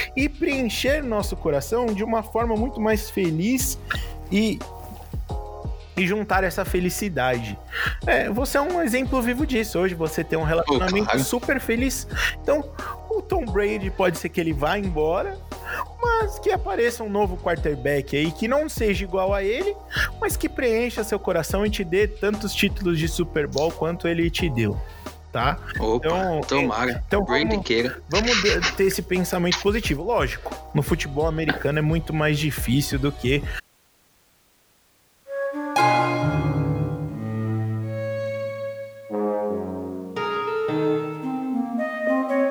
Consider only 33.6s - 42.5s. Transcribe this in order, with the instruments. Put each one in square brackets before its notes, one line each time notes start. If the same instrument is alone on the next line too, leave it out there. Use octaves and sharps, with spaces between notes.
[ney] C#5
D4
[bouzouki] B2 F4 G#5
[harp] A1 D#2 D3
[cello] A2
C#5
[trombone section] G#2
F#2
[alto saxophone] G#4 [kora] A#4
[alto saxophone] A4
[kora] D#3 [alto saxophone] A4
[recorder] C4
A#3
D#5
C4
C#5